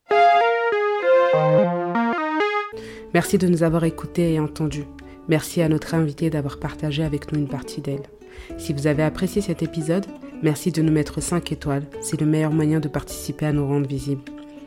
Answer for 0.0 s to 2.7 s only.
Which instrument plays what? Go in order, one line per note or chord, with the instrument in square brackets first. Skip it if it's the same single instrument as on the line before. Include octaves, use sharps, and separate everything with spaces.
[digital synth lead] G#4 [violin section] F5
[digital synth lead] A#4
G#4
[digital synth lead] F4 [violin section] C5
[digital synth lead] D#3
G#3
F3
A#3
F4
D#4
G#4